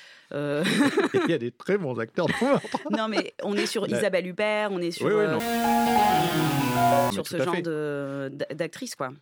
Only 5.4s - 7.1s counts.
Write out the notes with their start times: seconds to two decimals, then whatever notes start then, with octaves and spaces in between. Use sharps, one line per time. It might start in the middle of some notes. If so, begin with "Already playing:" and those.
Already playing: A#3
5.64 G#5
5.86 A#3 F#5
5.96 G#3 G#5
6.05 F#3 F#5
6.15 D#3
6.20 F3
6.31 D#3
6.39 B2
6.46 C#3
6.60 B2
6.75 F5
6.92 C#5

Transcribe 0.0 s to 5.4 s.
euh, Il y a des très bons acteurs dans non, mais on est sur Isabelle Huppert, on est sur, Oui, oui, euh, non,